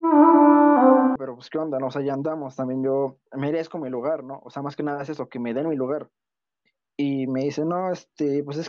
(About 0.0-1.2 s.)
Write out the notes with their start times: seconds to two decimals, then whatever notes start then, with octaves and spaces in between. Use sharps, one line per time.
0.03 E4
0.13 D4
0.23 E4
0.33 D4
0.77 B3
0.81 C4